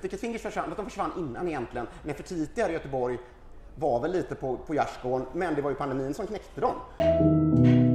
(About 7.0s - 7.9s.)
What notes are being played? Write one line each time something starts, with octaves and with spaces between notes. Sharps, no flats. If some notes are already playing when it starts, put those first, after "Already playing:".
Already playing: E2 D#4 E5
D#3
B2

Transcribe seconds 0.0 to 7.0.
Sticket Fingers försvann, de försvann innan egentligen. Nefertiti här i Göteborg var väl lite på, på gärdsgården, men det var ju pandemin som knäckte dem.